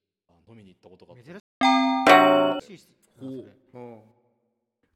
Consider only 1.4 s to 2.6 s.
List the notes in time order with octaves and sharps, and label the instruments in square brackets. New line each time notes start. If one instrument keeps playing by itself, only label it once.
[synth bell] C4 G5 A#5
[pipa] C3 F#3 [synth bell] D4 C#5 F#7